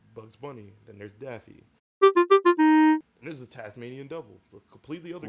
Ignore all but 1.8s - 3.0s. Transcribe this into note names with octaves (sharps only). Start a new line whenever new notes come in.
G4
F4
G4
F4
D#4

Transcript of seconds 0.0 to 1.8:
Bugs Bunny, then there's Daffy,